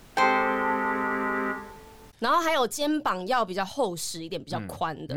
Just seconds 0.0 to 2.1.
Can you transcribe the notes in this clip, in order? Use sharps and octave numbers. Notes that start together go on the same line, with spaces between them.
G#3 C4 G4 A4 C5 G5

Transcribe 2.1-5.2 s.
然后还有肩膀要比较厚实一点，比较宽的。